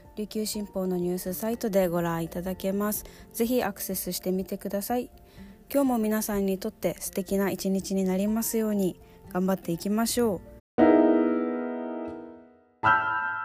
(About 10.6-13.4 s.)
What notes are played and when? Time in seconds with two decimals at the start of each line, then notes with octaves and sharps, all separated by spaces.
10.78 B3 D#4 E4 G#4 A#4
12.83 A5 B5 E6 F6 G6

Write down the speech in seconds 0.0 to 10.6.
琉球新報のニュースサイトでご覧いただけます。ぜひアクセスしてみてください。今日も皆さんにとって素敵な一日になりますように頑張っていきましょう。